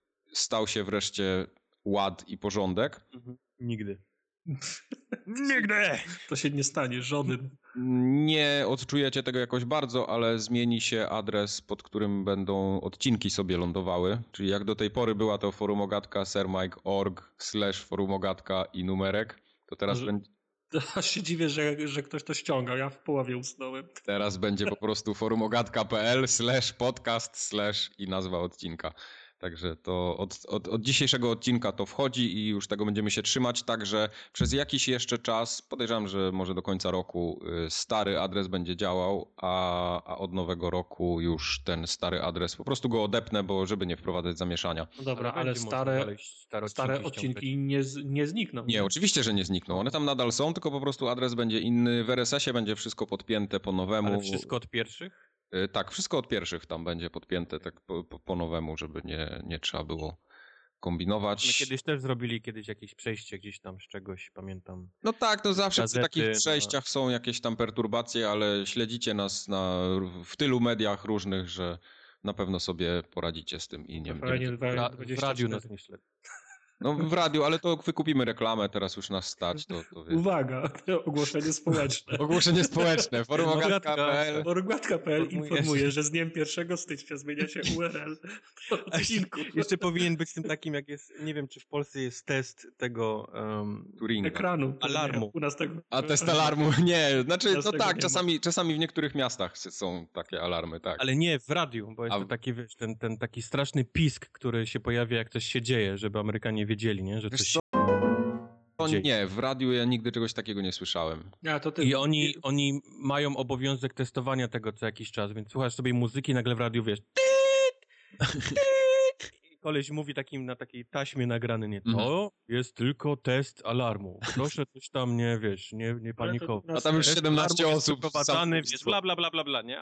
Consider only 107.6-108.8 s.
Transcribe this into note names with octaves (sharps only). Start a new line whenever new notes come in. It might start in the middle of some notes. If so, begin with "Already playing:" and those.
G2 E3 A3 C5
B4
A#2 F#3 A3 B4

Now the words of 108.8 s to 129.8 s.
co, dzieje. nie, w radiu ja nigdy czegoś takiego nie słyszałem. A, to ty, I oni, oni mają obowiązek testowania tego co jakiś czas, więc słuchasz sobie muzyki, nagle w radiu wiesz. koleś mówi takim na takiej taśmie nagrany, nie, to jest tylko test alarmu. Proszę coś tam nie, wiesz, nie, nie panikować. A tam już Test 17 alarmu jest osób wiesz, bla, bla, bla, bla, bla, nie?